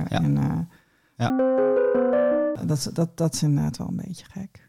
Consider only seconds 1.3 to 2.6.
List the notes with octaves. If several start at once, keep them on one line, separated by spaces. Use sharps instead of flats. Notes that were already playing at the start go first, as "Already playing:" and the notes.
Already playing: C4
C5
G#4 C5
B4
B3 C5
D5
D#4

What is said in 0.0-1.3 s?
Ja. En eh, Ja.